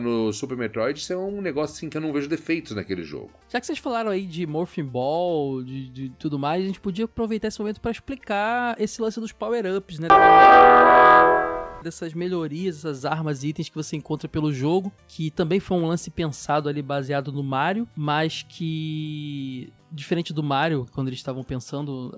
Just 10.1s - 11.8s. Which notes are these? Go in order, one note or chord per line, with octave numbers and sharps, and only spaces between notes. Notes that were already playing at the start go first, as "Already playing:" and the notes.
Already playing: A1 A2 E3 G4
E2 B2
E2 B2 E4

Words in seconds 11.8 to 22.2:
Dessas melhorias, essas armas e itens que você encontra pelo jogo, que também foi um lance pensado ali baseado no Mario, mas que diferente do Mario, quando eles estavam pensando,